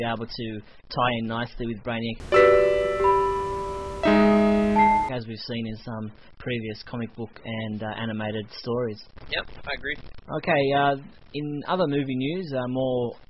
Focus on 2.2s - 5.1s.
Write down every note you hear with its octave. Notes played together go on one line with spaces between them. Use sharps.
F#4 G4 B4 D5 E6 B6
G4 B5
G#3 D#4 E5
A5 C7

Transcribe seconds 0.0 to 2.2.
able to tie in nicely with Brainiac,